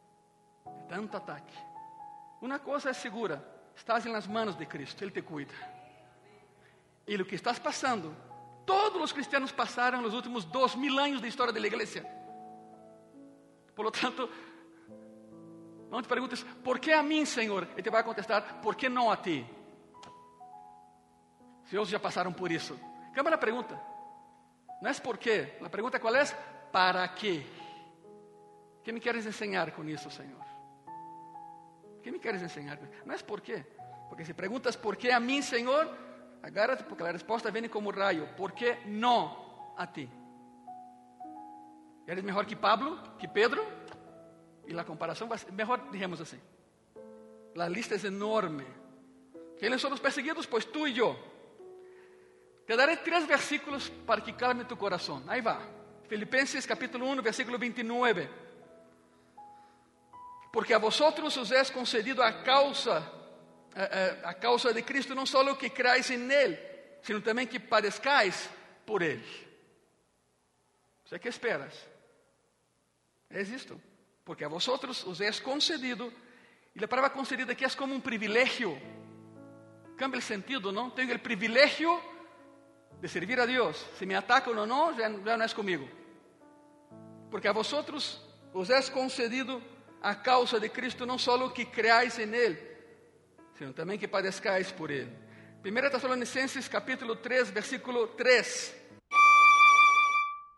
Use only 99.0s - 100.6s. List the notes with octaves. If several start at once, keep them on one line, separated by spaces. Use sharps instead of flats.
D6